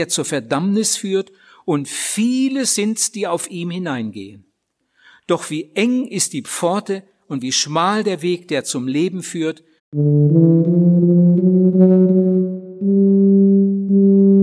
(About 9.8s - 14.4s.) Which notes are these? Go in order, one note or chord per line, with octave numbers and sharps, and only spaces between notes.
D3
E3
F3
F3
F#3
F#3
F#3
G3
G3